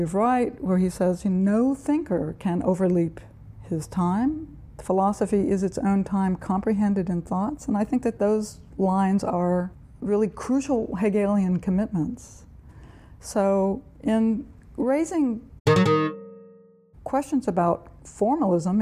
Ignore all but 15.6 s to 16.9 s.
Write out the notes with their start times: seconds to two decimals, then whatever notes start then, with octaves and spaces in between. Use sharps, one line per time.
15.67 D#3
15.76 F#3
15.86 D#3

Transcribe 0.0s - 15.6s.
of right where he says no thinker can overleap his time. Philosophy is its own time comprehended in thoughts, and I think that those lines are really crucial Hegelian commitments. So, in raising